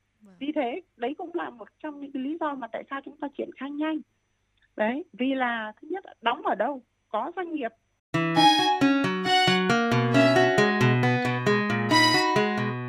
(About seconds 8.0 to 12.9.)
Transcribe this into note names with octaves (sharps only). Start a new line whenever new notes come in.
E3
D#4 G#5
F#4
C#4
F#3
F#4 F#5
F#3
A#3
B2
C#4 E5
F#4
G#3
B2
B3
B2
G#3
A#2
D#4 B5
F#4
G#3
B2